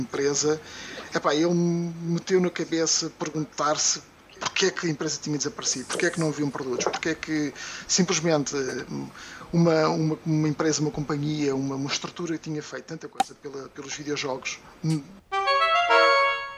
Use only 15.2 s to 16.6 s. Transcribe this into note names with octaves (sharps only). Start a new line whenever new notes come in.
G4
C#5
E5
F5
E4 A#4 C#5